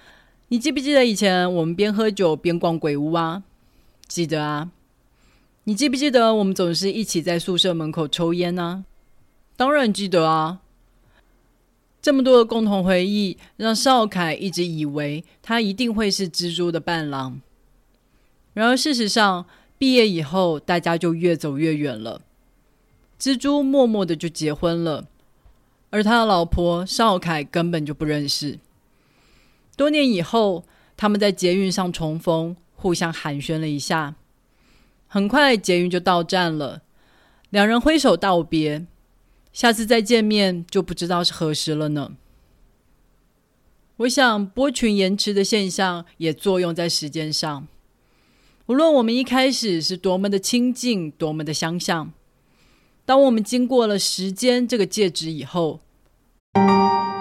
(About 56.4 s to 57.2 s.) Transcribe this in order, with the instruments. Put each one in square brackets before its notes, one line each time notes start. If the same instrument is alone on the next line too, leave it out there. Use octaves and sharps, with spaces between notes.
[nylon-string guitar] G3 [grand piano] G5 A#5
[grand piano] A#5 D6